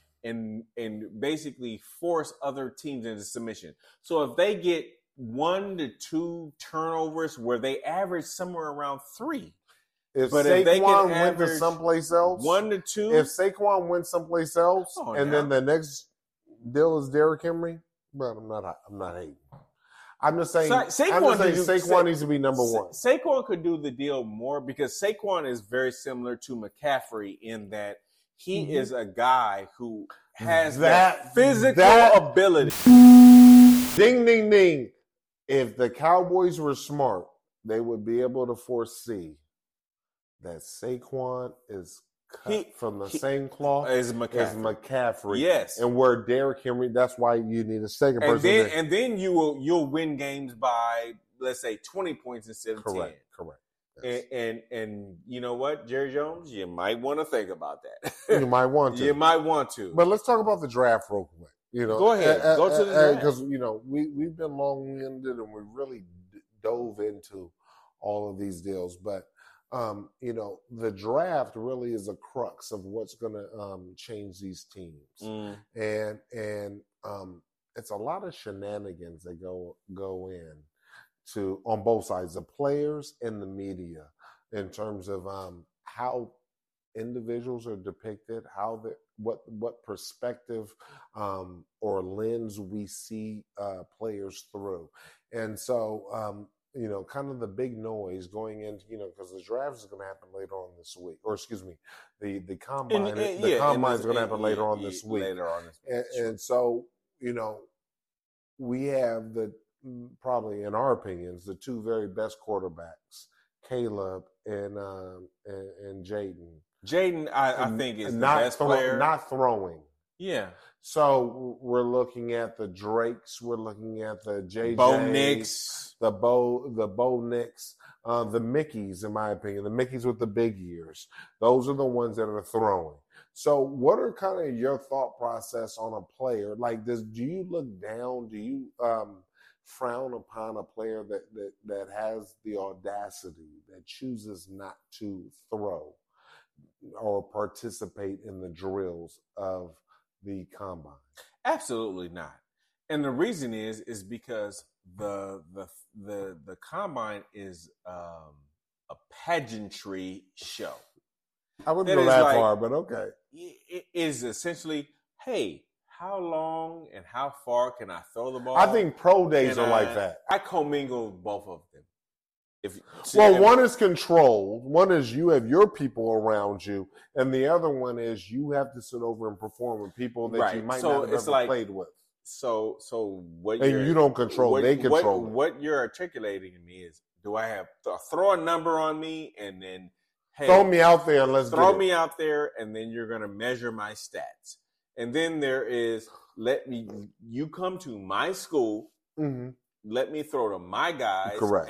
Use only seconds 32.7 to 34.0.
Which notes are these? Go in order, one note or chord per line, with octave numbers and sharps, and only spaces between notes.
B3